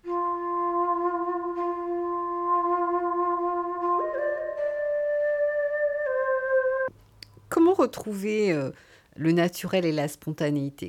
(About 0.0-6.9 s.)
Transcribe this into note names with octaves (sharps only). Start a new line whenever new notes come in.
F4
F4
F4
D#5
C5
D5
D#5
D5
C5